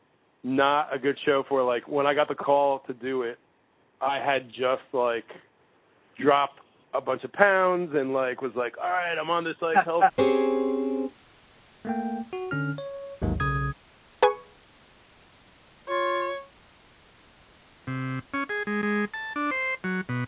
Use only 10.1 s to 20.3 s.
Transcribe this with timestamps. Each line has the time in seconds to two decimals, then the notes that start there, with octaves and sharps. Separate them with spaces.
10.18 C4 C#4 G4 G#4 C5 C#5
11.85 A3 A#3 G5
12.33 F#4
12.51 D3 C#4 F6
12.78 C#5
13.22 A1 D#2 G#2 D#3 F#3
13.40 B1 C#3 D#6 G#6
14.23 G#4 B4 G#5 C#6
15.89 F4 C#5
17.87 C3
18.34 C#4
18.49 G#4
18.67 G#3
18.83 G#3
19.14 A5
19.36 D4
19.51 C5
19.84 F#3
20.09 B2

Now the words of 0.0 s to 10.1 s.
not a good show for like when I got the call to do it, I had just like dropped a bunch of pounds and like was like, all right, I'm on this like health